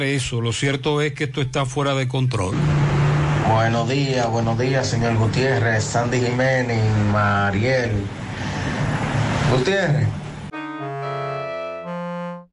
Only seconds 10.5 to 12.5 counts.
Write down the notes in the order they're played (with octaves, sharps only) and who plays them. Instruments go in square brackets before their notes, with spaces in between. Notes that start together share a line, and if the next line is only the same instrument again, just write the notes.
[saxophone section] D3 D#4
[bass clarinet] C#3
[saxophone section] F2 D5 E5
[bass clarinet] F3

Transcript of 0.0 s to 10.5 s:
eso. Lo cierto es que esto está fuera de control. Buenos días, buenos días, señor Gutiérrez, Sandy Jiménez, Mariel. Gutiérrez,